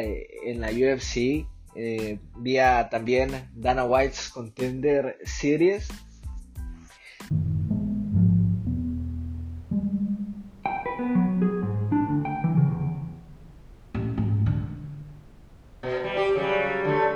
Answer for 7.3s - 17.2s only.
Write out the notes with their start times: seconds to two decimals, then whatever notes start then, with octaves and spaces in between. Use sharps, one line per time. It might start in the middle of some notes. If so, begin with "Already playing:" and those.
7.31 F#1 A2 D#3
7.69 A1 G#3 B3
8.12 A1 G#2 F3
8.65 E1 B3
9.71 G3 G#3
10.66 G5
10.86 B4
10.99 B3
11.15 F#3
11.42 G#4
11.62 G#2
11.92 D4
12.08 D2
12.25 G5
12.44 E3
12.57 C#3
12.72 E2
13.94 A1
14.18 G#2
14.46 D3
15.83 B2
16.04 G3
16.17 G4
16.35 C#3 F#3 G3
16.84 D3 A3